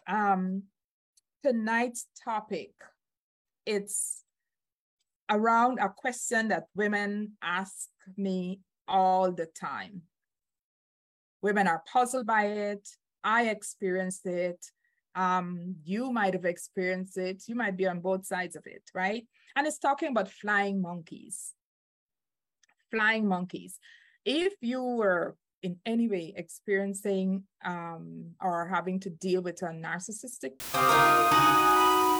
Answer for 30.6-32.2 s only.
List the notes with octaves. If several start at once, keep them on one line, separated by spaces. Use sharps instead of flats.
C4 G4 F5 D#6
D#4 F4 A#4
D#4 F#4 F#5 G#5
B5